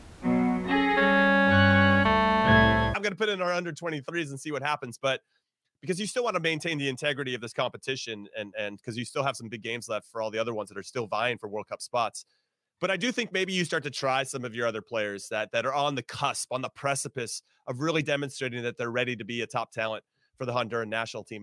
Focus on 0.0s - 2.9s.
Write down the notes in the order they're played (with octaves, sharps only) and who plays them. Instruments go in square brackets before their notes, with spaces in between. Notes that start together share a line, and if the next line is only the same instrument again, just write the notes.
[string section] B2 F#3 [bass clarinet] B3
[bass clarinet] C#4 [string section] G#4 A4 A#6
[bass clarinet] G3 [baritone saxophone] C#4
[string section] G2 C#6 F#6
[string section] D2 [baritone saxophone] A3
[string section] C2 A2 G#6 [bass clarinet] G3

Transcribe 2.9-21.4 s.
I'm going to put in our under 23s and see what happens, but because you still want to maintain the integrity of this competition and and because you still have some big games left for all the other ones that are still vying for World Cup spots. But I do think maybe you start to try some of your other players that that are on the cusp, on the precipice of really demonstrating that they're ready to be a top talent for the Honduran national team.